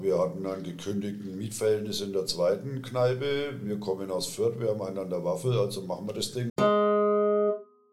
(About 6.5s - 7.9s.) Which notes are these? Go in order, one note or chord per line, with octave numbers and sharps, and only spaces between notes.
G#3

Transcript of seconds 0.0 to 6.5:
Wir hatten einen gekündigten Mietverhältnis in der zweiten Kneipe. Wir kommen aus Fürth, wir haben einen an der Waffe, also machen wir das Ding,